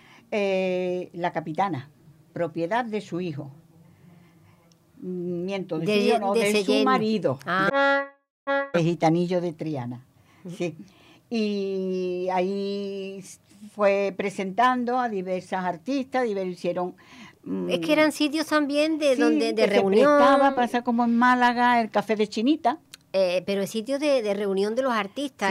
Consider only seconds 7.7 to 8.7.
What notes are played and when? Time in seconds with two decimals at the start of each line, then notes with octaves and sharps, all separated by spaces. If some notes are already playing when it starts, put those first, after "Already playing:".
7.73 C#4
8.47 C#4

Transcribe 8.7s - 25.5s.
de Gitanillo de Triana. Sí. Y ahí fue presentando a diversas artistas, hicieron... mm, Es que eran sitios también de Sí, donde de que reunión, Se prestaba, pasa como en Málaga, el café de Chinita. eh, pero sitios de, de reunión de los artistas.